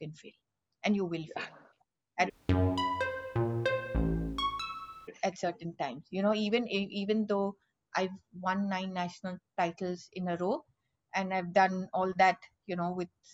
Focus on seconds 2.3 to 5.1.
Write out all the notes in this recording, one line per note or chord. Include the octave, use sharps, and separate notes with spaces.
F#2
B5
C5
A#2
C5
A1
C#6
E6